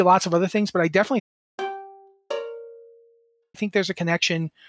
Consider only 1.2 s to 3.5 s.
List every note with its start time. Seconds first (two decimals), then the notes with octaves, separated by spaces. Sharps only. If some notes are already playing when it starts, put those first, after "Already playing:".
1.59 G4
2.30 A#4 C#5 D5